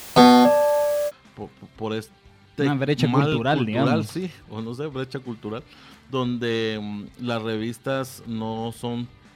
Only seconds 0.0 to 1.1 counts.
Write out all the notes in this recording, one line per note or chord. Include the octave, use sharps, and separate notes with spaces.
B2 A5
D5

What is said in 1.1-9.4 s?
Por, por este Una brecha mal cultural, digamos. sí, o no sé, brecha cultural, donde mm, las revistas no son